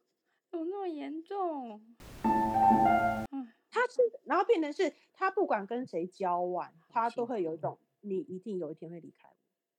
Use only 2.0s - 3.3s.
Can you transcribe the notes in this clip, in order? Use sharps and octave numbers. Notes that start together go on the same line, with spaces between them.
A2 A5
G5
A5
A2 G5
F5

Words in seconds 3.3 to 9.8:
嗯他是，然后变成是，他不管跟谁交往，他都会有一种，你一定有一天会离开我，